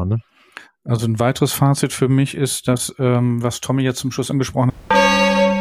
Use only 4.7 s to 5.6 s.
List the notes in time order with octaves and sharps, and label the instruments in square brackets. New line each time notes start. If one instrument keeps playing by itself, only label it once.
[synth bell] G3 [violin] C#4 C#5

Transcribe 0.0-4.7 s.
Ne? Also ein weiteres Fazit für mich ist, dass, ähm, was Tommy jetzt zum Schluss angesprochen